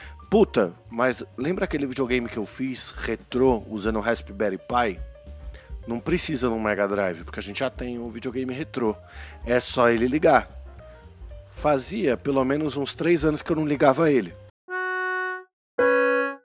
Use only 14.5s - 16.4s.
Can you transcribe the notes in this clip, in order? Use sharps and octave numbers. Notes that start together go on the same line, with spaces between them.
F#4
C#4 B4